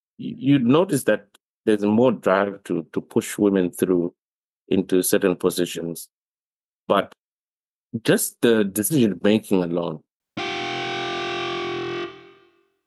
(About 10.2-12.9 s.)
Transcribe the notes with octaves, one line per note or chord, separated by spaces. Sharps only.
F4 G4